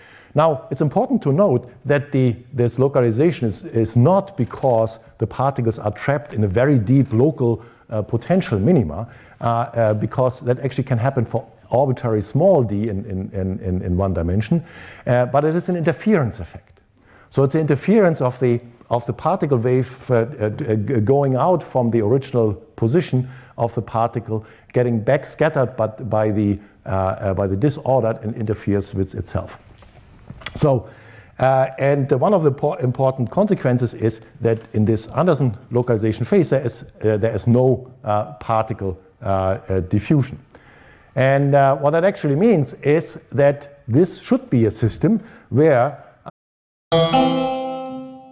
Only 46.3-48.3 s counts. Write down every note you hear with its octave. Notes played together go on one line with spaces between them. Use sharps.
E3
C4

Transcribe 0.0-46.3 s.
Now, it's important to note that the, this localization is, is not because the particles are trapped in a very deep local uh, potential minima, uh, uh, because that actually can happen for arbitrary small d in, in, in, in one dimension, uh, but it is an interference effect. So it's the interference of the, of the particle wave uh, uh, going out from the original position of the particle, getting back scattered but by, the, by the disordered and interferes with itself. So, uh, and one of the important consequences is that in this Anderson localization phase, there is, uh, there is no uh, particle uh, diffusion. And what that actually means is that this should be a system where